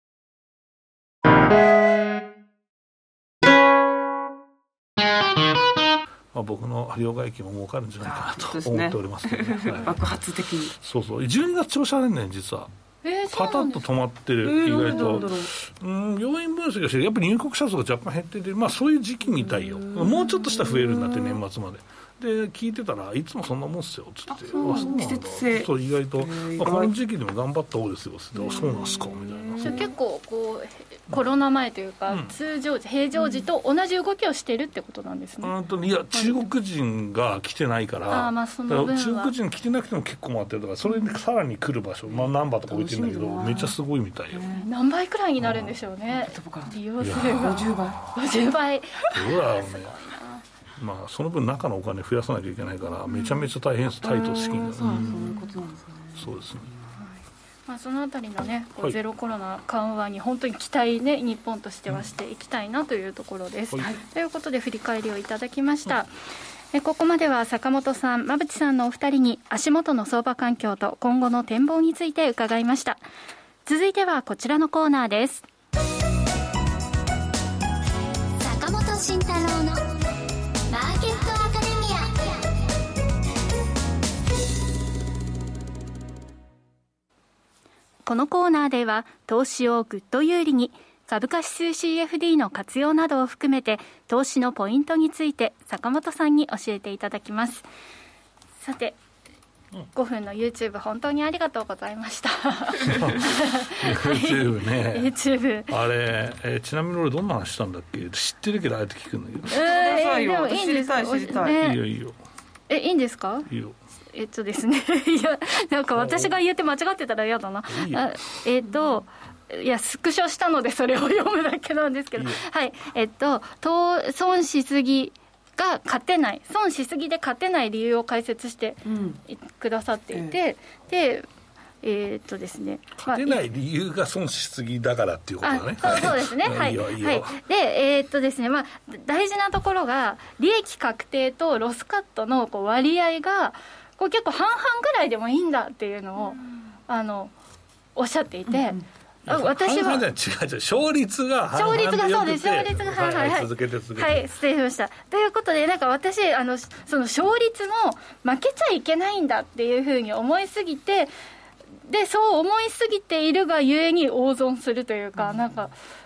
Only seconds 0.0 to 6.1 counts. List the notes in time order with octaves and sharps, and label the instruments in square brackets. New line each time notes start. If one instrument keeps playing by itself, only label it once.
[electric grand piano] A#1 C3 D#3 [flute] B5
[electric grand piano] G#3 G#4 F#5 [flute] E5
[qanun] C#4 B4
[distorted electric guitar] G#3
G4
D#3
B4
D#4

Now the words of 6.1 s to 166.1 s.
まあ、僕の両替機も儲かるんじゃないかなと思っておりますけどね、ね はい、爆発的に。そうそう。12月調子悪いね実は。えー、パタッと止まってる、えー、意外と、う？ん、要因分析がして、やっぱり入国者数が若干減ってて、まあ、そういう時期みたいよ、もうちょっとしたら増えるんだって、年末まで。で聞いてたらいつもそんなもんっすよっつって。季節性。そう意外と、まあ、この時期でも頑張った方ですよっつって。そうなんすかみたいな。じゃ結構こうコロナ前というか、うん、通常時平常時と同じ動きをしてるってことなんですね、うん、いや中国人が来てないから。あまあその中国人来てなくても結構回ってるからそれでさらに来る場所、まあ、ナンバーとか置いてるんだけどめっちゃすごいみたいよ、何倍くらいになるんでしょうね、利用数が50倍 50倍ど うだろうねまあ、その分中のお金増やさなきゃいけないから、めちゃめちゃ大変です、タイト資金が、そういうことなんですね。そうですねまあ、そのあたりのね、こうゼロコロナ緩和に本当に期待ね、日本としてはしていきたいなというところです。はい、ということで、振り返りをいただきました。えここまでは坂本さん、馬淵さんのお二人に足元の相場環境と今後の展望について伺いました。続いてはこちらのコーナーです。坂本慎太郎のこのコーナーでは投資をぐっと有利に 株価指数 CFD の活用などを含めて投資のポイントについて坂本さんに教えていただきます。さて 5分の YouTube 本当にありがとうございました。YouTube ね。YouTube あれ、えー、ちなみに俺どんな話したんだっけ？知ってるけどあえて聞くんだけどえー、でもいいんですか？知りたい、ね、いいよいいよ。えいいんですか？いいよえっとですね。いやなんか私が言って間違ってたら嫌だな。えっといや、スクショしたので、それを読むだけなんですけど、はい、えっと、損しすぎが勝てない、損しすぎで勝てない理由を解説してくださっていて、うん、で、えー、っとですね、勝てない理由が損しすぎだからっていうことだね。そうそうですね。はい。いいはい。で、えー、っとですね、まあ、大事なところが、利益確定とロスカットのこう割合が、こう結構半々ぐらいでもいいんだっていうのを、あの、おっしゃっていて、うん私は違う違う勝率が勝率がそうです勝率がはいはいはい。続けて続けて。はい失礼しました。ということでなんか私あのその勝率も負けちゃいけないんだっていうふうに思いすぎてでそう思いすぎているがゆえに大損するというか、うん、なんか